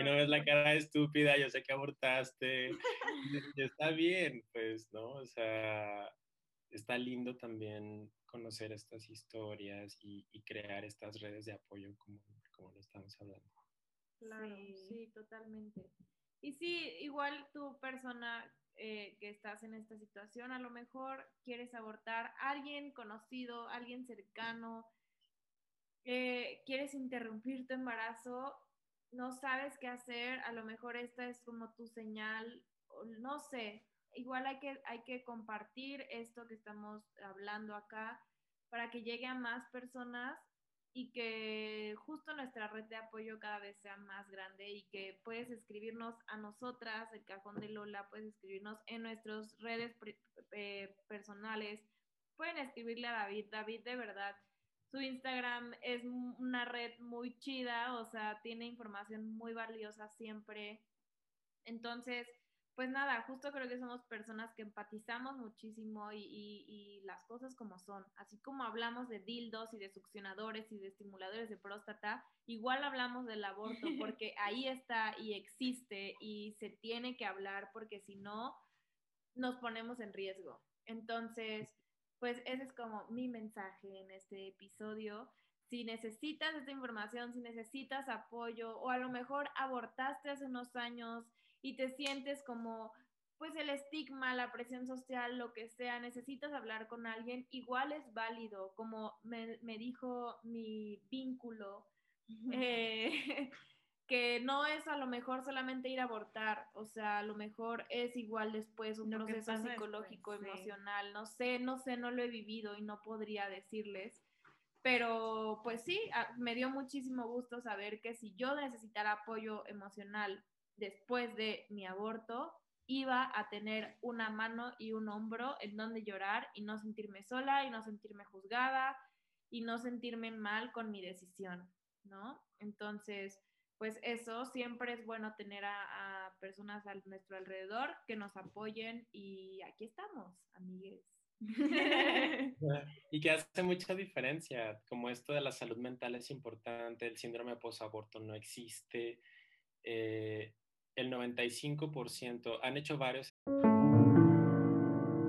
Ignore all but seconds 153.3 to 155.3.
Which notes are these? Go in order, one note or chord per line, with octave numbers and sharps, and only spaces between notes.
C#4
A3
D3
A#2
C#3
E3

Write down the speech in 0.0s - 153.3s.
no ves la cara estúpida, yo sé que abortaste. Y está bien, pues, ¿no? O sea, está lindo también conocer estas historias y, crear estas redes de apoyo como, como lo estamos hablando. Claro, sí. totalmente. Y sí, igual tu persona eh, que estás en esta situación, a lo mejor quieres abortar a alguien conocido, alguien cercano, eh, quieres interrumpir tu embarazo, no sabes qué hacer, a lo mejor esta es como tu señal, no sé, igual hay que, hay que compartir esto que estamos hablando acá para que llegue a más personas y que justo nuestra red de apoyo cada vez sea más grande y que puedes escribirnos a nosotras, el cajón de Lola, puedes escribirnos en nuestras redes eh, personales, pueden escribirle a David, David de verdad, su Instagram es una red muy chida, o sea, tiene información muy valiosa siempre. Entonces, pues nada, justo creo que somos personas que empatizamos muchísimo y, y, las cosas como son. Así como hablamos de dildos y de succionadores y de estimuladores de próstata, igual hablamos del aborto porque ahí está y existe y se tiene que hablar porque si no, nos ponemos en riesgo. Entonces, pues ese es como mi mensaje en este episodio. Si necesitas esta información, si necesitas apoyo o a lo mejor abortaste hace unos años y te sientes como pues el estigma, la presión social, lo que sea, necesitas hablar con alguien, igual es válido, como me, dijo mi vínculo, eh, que no es a lo mejor solamente ir a abortar, o sea, a lo mejor es igual después un proceso psicológico, emocional, no sé, no sé, no lo he vivido y no podría decirles, pero pues sí, me dio muchísimo gusto saber que si yo necesitara apoyo emocional después de mi aborto, iba a tener una mano y un hombro en donde llorar y no sentirme sola y no sentirme juzgada y no sentirme mal con mi decisión, ¿no? Entonces, pues eso, siempre es bueno tener a, personas a nuestro alrededor que nos apoyen y aquí estamos, amigues. y que hace mucha diferencia, como esto de la salud mental es importante, el síndrome post-aborto no existe, eh, el 95%, han hecho varios